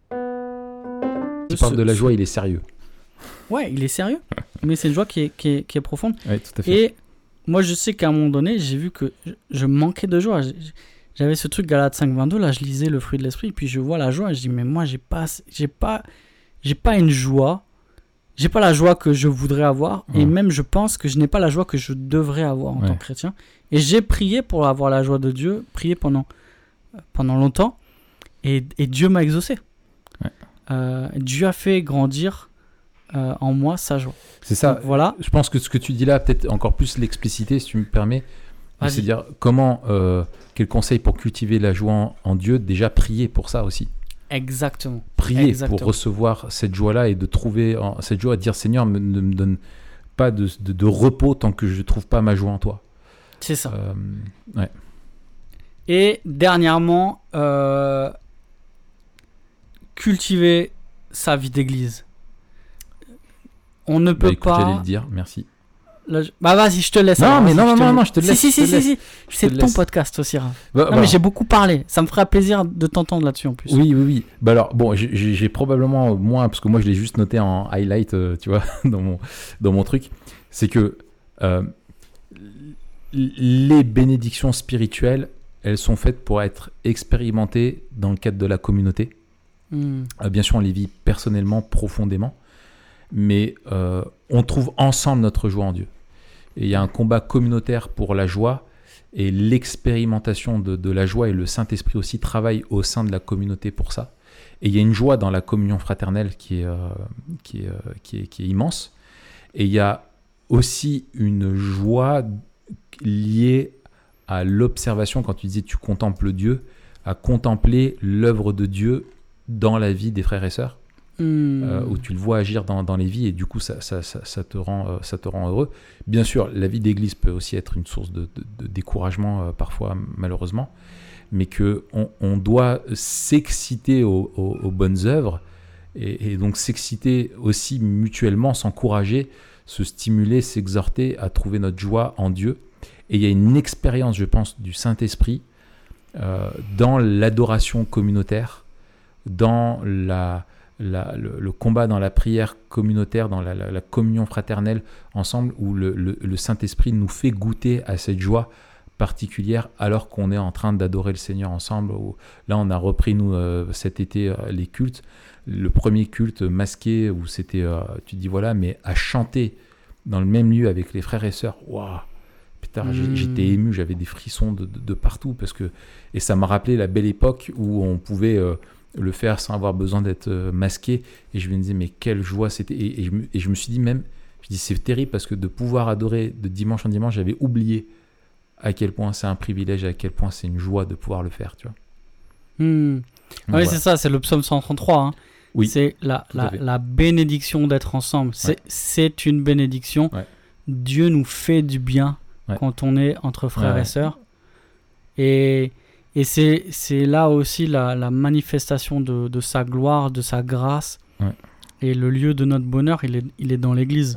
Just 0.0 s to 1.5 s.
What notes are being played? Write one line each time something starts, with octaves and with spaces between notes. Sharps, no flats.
B3
B3
C4
C4
D4